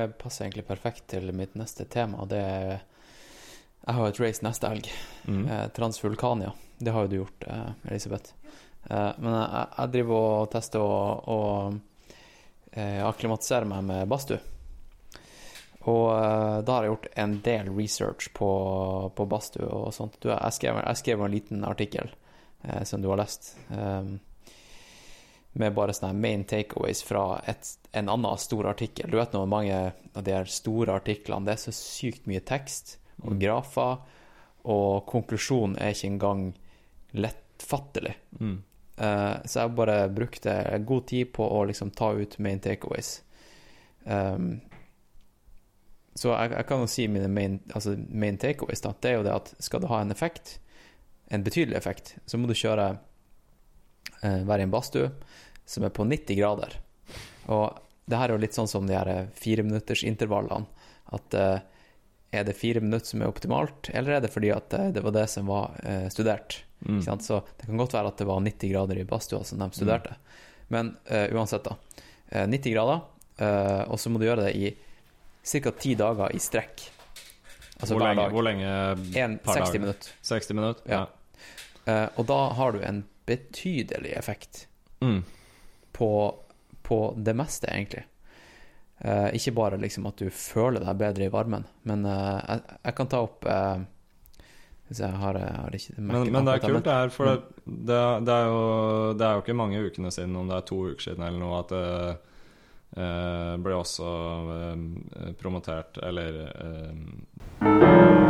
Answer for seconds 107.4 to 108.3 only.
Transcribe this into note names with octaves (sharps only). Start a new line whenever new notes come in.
G#2 A4
F#1 C2 G#2 D#3 F3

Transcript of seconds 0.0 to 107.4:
passer egentlig perfekt til mitt neste tema. Det er Jeg har et race neste helg. Mm. Eh, Transvulkania. Det har jo du gjort, eh, Elisabeth. Men jeg, jeg driver og tester og, og eh, akklimatiserer meg med badstue. Og eh, da har jeg gjort en del research på, på badstue og sånt. Du, jeg, skrev, jeg skrev en liten artikkel eh, som du har lest, eh, med bare sånne main takeaways fra et, en annen stor artikkel. Du vet nå, mange av de store artiklene, det er så sykt mye tekst og Mm. grafer, og konklusjonen er ikke engang lettfattelig. Mm. Eh, så jeg bare brukte god tid på å liksom ta ut main takeaways. Um, så jeg, jeg kan jo si mine main, altså main takeaways. Da. Det er jo det at skal du ha en effekt, en betydelig effekt, så må du kjøre uh, være i en badstue som er på 90 grader. Og det her er jo litt sånn som de her fireminuttersintervallene. At eh, er det fire minutter som er optimalt, eller er det fordi at eh, det var det som var eh, studert? Mm. Så det kan godt være at det var 90 grader i badstua som de studerte. Men eh, uansett, da. Eh, 90 grader, eh, og så må du gjøre det i ca. ti dager i strekk. Altså hvor, hver lenge, dag. hvor lenge En, per 60 dag? minutter. 60 minutter? Ja. Eh, og da har du en betydelig effekt Mm. på, på det meste, egentlig. Eh, ikke bare liksom at du føler deg bedre i varmen, men eh, jeg, jeg kan ta opp eh, Hvis jeg har, jeg har ikke Men, men det er kult, det her, for det, det, det, er jo, det er jo ikke mange ukene siden, om det er to uker siden eller noe, at det eh, ble også eh, promotert Eller eh,